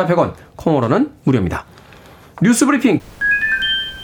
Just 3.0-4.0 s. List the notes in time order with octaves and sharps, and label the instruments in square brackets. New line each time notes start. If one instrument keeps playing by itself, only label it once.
[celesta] G#6
D#7
A6
G6
G7